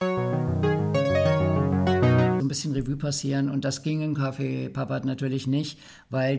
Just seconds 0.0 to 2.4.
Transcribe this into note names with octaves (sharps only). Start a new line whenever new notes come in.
F#3 C#5
B2
D#3
F#2
D#3 G#4
G#2
C#3 C#5
C#5
F#2
D#5
D#3 C#5
F#2
C#3
F#2
F#3 F#4
B2 D#4
F#3 D#4